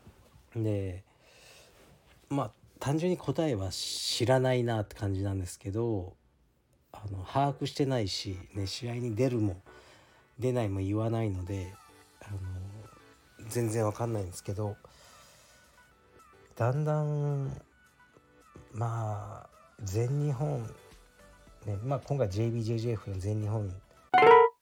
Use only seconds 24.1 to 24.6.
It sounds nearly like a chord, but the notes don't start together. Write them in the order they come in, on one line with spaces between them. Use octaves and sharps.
F#5 C6 A4 A#4 B5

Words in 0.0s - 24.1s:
でまあ単純に答えは知らないなって感じなんですけどあの把握してないし、ね、試合に出るも出ないも言わないのであの全然わかんないんですけどだんだんまあ全日本 ねまあ、今回 JBJJF の全日本